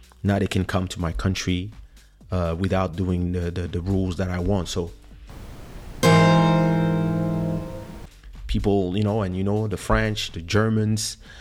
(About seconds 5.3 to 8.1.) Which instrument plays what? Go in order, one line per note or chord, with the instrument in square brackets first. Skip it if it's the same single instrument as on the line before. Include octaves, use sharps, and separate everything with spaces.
[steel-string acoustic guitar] G#2 E3 A#4 C5